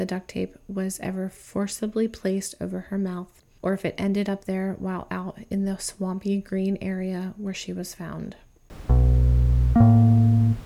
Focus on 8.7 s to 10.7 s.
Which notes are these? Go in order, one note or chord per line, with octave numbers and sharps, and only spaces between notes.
B1
A2 A#3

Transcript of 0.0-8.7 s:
duct tape was ever forcibly placed over her mouth or if it ended up there while out in the swampy green area where she was found.